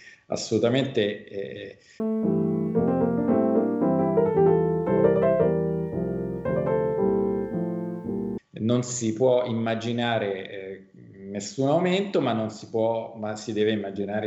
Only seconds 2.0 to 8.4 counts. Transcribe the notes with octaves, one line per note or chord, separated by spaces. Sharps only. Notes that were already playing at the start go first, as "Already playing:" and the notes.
Already playing: A3
G2 E3 G3
F2 C3 F3 A#3
C4
A#3
D4
A2 G3 A3 C4
A#3 D4
G2 E3 G3 C4 E4
E4 G4
A#4
A4
E2 E3 G3 G4
F4 A4
C2 C3 E3 G3 A4 C5
C5
A#4 D5
D5
C5 E5
E2 E3 G3 A#4 D5
C2 C3 F3
D2 C3 F3 C5
D5
A4 C5
C2 A#2 G3
A2 F3
C2 A#2 G3